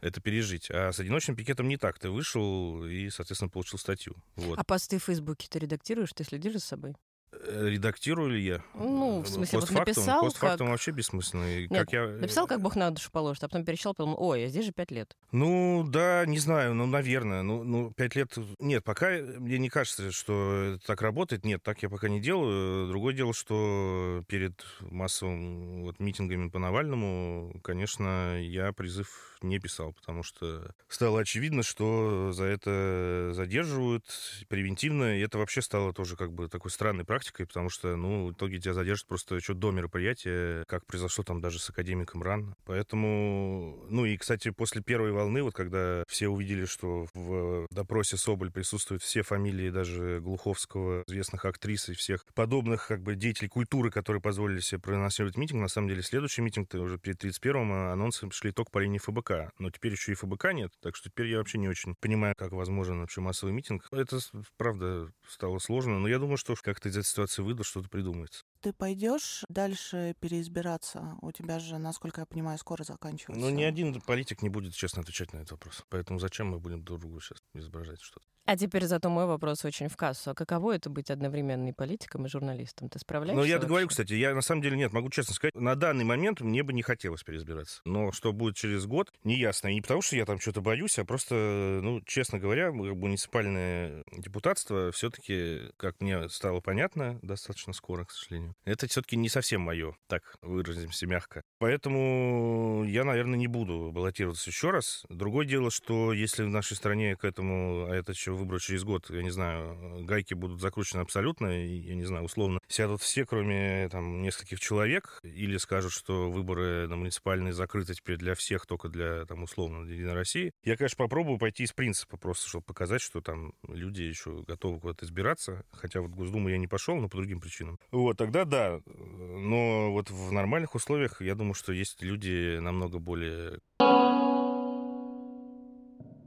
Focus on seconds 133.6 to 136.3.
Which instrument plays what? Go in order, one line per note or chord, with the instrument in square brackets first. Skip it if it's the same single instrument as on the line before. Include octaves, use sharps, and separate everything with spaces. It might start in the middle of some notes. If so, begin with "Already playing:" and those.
[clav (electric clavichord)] B3 C#4